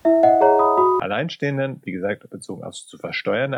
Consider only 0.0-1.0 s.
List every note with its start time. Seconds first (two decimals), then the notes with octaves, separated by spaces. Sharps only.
0.05 E4 E5
0.23 D#5 F#5
0.41 G#4 C#5 F#5 A#5
0.59 B5 D#6
0.78 F#4 B5 D#6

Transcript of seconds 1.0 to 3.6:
Alleinstehenden, wie gesagt, bezogen aufs zu versteuernde